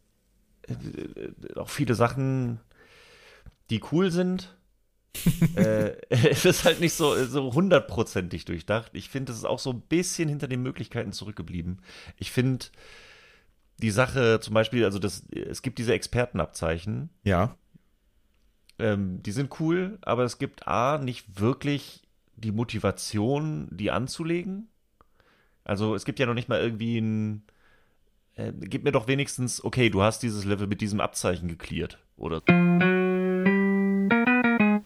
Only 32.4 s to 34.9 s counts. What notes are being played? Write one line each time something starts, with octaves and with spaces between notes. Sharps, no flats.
F3 F4
F#3 F#4
G3 G4
A#3 A#4
B3 B4
A#3 A#4
G#3 G#4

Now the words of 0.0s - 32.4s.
äh, auch viele Sachen, die cool sind. äh, es ist halt nicht so so hundertprozentig durchdacht. Ich finde, es ist auch so ein bisschen hinter den Möglichkeiten zurückgeblieben. Ich finde, die Sache zum Beispiel, also das, es gibt diese Expertenabzeichen. Ja. Ähm, die sind cool, aber es gibt A, nicht wirklich die Motivation, die anzulegen. Also es gibt ja noch nicht mal irgendwie ein, äh, gib mir doch wenigstens, okay, du hast dieses Level mit diesem Abzeichen geklärt oder